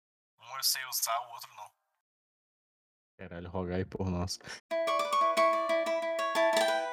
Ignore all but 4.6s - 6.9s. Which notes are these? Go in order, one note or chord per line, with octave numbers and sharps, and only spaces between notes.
E4
D5 C#6
D6
B4
C#6
E4
E4 C#6
D5
E4
E4 B5
E4
C#5
E4 A5
E4 A5
G5
B4